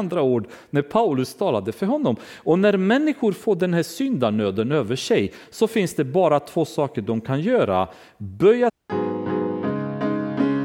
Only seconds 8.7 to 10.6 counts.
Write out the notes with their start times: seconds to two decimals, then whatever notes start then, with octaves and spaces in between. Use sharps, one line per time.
8.90 G#2 F#3 B3 G#4
9.26 G#2 F#3 B3 G#4
9.63 C#3 G#3 D#4
10.01 C#3 G#3 D#4
10.37 C#3 G#3 C#4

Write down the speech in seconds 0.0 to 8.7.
andra ord när Paulus talade för honom. Och när människor får den här syndanöden över sig så finns det bara två saker de kan göra. Böja